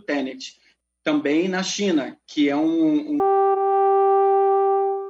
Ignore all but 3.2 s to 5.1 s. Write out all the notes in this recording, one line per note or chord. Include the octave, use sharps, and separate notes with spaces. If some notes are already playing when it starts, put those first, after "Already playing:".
Already playing: G4
G4